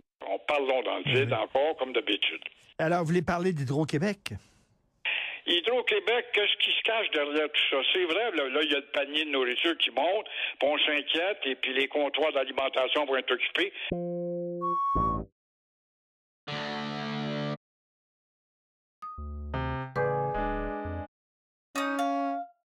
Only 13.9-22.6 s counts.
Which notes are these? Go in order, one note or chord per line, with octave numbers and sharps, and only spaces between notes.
F3
C#6
A1 G2
D2 D3
D#6
D2
C3
A1 C#3 G#4 B4 D5 G6
D1 G#3 D4
F2
C#4 D#4 D#6
F5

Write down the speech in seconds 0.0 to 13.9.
on parle dans le vide encore, comme d'habitude. Alors, vous voulez parler d'Hydro-Québec? Hydro-Québec, qu'est-ce qui se cache derrière tout ça? C'est vrai, là, il y a le panier de nourriture qui monte, puis on s'inquiète, et puis les comptoirs d'alimentation vont être occupés.